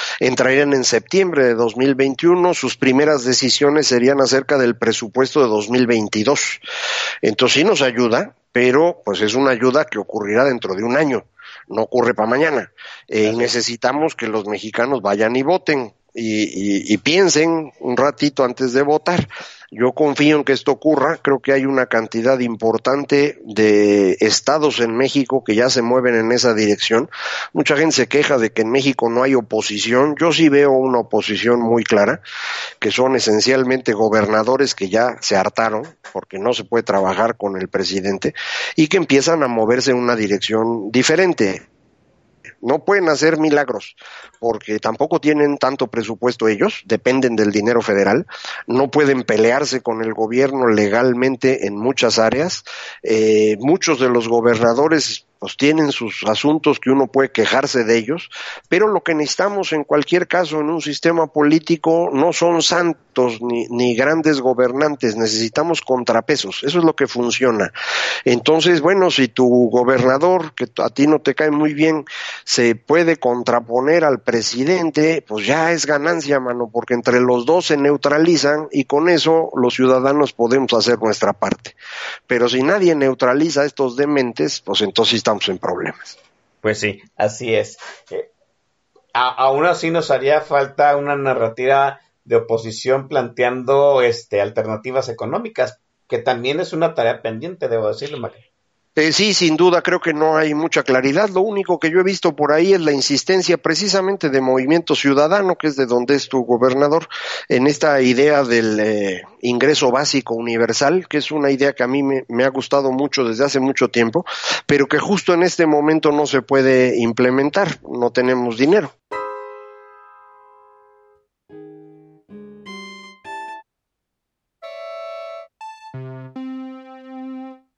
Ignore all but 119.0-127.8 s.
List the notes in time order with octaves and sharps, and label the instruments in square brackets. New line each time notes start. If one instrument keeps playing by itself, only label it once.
[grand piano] G#4 C5 B5 D#6 E6 B6
[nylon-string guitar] D#3 D#4 G#4
D2 G#3 D4
[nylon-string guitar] G3 F#4 [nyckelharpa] C6
[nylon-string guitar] E4 G4 D5 [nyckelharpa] A5
[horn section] C#5 D5 E5
[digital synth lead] A5
C3
C4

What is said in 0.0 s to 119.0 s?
Entrarían en septiembre de 2021. Sus primeras decisiones serían acerca del presupuesto de 2022. Entonces sí nos ayuda, pero pues es una ayuda que ocurrirá dentro de un año. No ocurre para mañana. Eh, necesitamos que los mexicanos vayan y voten y, y, piensen un ratito antes de votar. Yo confío en que esto ocurra. Creo que hay una cantidad importante de estados en México que ya se mueven en esa dirección. Mucha gente se queja de que en México no hay oposición. Yo sí veo una oposición muy clara, que son esencialmente gobernadores que ya se hartaron porque no se puede trabajar con el presidente y que empiezan a moverse en una dirección diferente no pueden hacer milagros porque tampoco tienen tanto presupuesto ellos, dependen del dinero federal, no pueden pelearse con el gobierno legalmente en muchas áreas. Eh, muchos de los gobernadores pues tienen sus asuntos que uno puede quejarse de ellos, pero lo que necesitamos en cualquier caso en un sistema político no son santos ni, grandes gobernantes, necesitamos contrapesos, eso es lo que funciona. Entonces, bueno, si tu gobernador, que a ti no te cae muy bien, se puede contraponer al presidente, pues ya es ganancia, mano, porque entre los dos se neutralizan y con eso los ciudadanos podemos hacer nuestra parte. Pero si nadie neutraliza a estos dementes, pues entonces estamos problemas. Pues sí, así es. Eh, a, aún así nos haría falta una narrativa de oposición planteando este, alternativas económicas, que también es una tarea pendiente, debo decirlo, Macario. Eh, sí, sin duda, creo que no hay mucha claridad. Lo único que yo he visto por ahí es la insistencia precisamente de Movimiento Ciudadano, que es de donde es tu gobernador, en esta idea del eh, ingreso básico universal, que es una idea que a mí me, me, ha gustado mucho desde hace mucho tiempo, pero que justo en este momento no se puede implementar, no tenemos dinero.